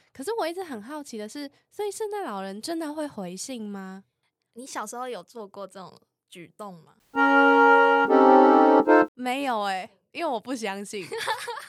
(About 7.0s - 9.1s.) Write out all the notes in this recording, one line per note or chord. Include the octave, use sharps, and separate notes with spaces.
C#4 A#4 A#5
C4 C#4 D#4 G4 A4
D#4 F4 A4 C5